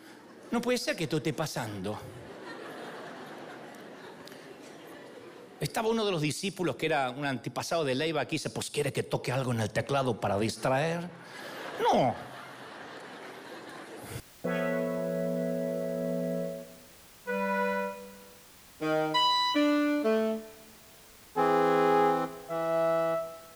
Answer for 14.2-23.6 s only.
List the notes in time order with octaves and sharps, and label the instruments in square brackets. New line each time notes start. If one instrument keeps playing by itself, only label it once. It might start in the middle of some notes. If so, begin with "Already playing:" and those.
[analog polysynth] F3 B3 A4 B4 C#5 E5
[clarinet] G3 [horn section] B4
[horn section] D#3
B5
D4
A3
[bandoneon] E3 C4 [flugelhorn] G#4
[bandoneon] E3 [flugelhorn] E5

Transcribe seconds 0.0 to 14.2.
no puede ser que esto esté pasando. Estaba uno de los discípulos que era un antepasado de Leiva aquí y dice, pues quiere que toque algo en el teclado para distraer. No.